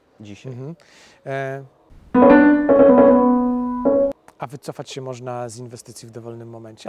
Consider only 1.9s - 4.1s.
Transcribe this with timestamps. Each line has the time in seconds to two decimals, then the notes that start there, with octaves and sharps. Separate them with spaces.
2.14 B3
2.22 C#4
2.30 D4
2.69 C#4
2.79 C#4
2.88 B3
2.98 C#4
3.08 B3
3.85 C#4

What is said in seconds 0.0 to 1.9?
dzisiaj. Mhm. E,